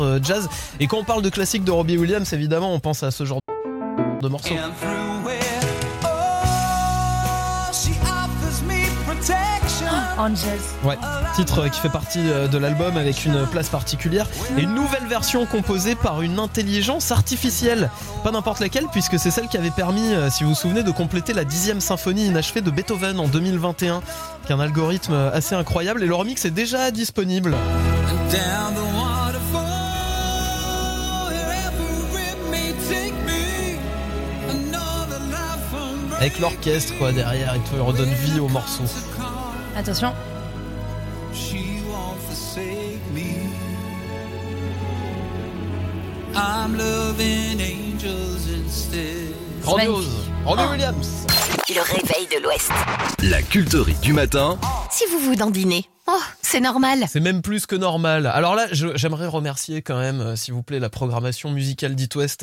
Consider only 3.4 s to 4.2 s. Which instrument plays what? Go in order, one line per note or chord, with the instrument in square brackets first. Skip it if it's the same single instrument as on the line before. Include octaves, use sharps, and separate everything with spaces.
[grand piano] A4
C4
A3
[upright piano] B2 [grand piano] E4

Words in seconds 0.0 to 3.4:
euh, jazz. Et quand on parle de classiques de Robbie Williams, évidemment, on pense à ce genre